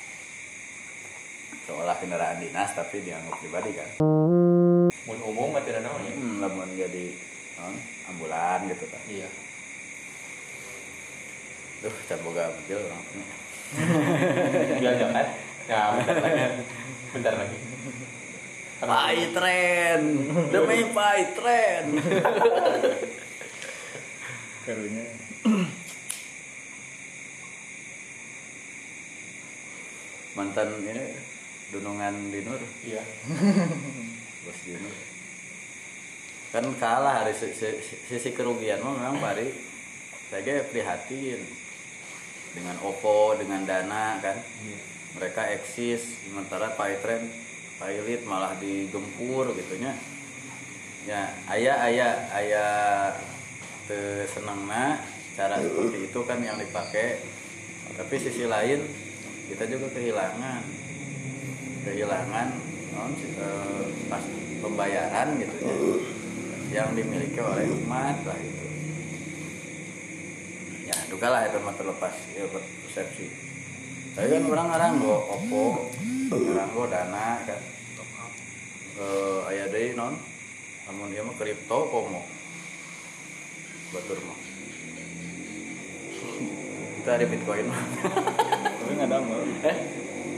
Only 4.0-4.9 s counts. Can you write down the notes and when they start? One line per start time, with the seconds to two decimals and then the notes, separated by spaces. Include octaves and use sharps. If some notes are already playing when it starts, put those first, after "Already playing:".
Already playing: D#3
4.29 F3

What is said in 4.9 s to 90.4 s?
Mun umum mah tidak naon ya. hmm, lamun jadi non, ambulan gitu kan Iya. duh can boga mobil orang. Diajak kan? Ya, bentar lagi. Pai tren. Demi pai tren. Karunya. Mantan ini dunungan dinur Iya. bos dinur kan kalah dari si- si- si- sisi kerugian mah memang pari saya prihatin. Dengan Oppo dengan Dana kan mereka eksis sementara Paytren pilot malah digempur gitunya. Ya ayah ayah ayah senengna cara seperti itu kan yang dipakai. Tapi sisi lain kita juga kehilangan. Kehilangan non, eh, pas pembayaran gitu ya yang dimiliki oleh umat lah itu. Ya duka lah itu mah terlepas ya persepsi tapi kan orang orang go oppo orang go dana kan. Eh aya deui non namun dia mah kripto komo batur mah. Kita ada bitcoin mah. Tapi nggak ada mau eh?